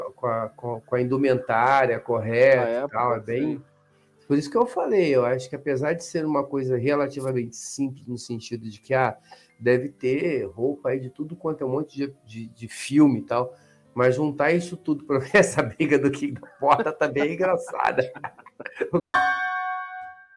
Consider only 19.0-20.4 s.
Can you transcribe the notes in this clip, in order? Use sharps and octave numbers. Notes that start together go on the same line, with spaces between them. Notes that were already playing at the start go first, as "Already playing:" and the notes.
F#5 C#6 G6 A6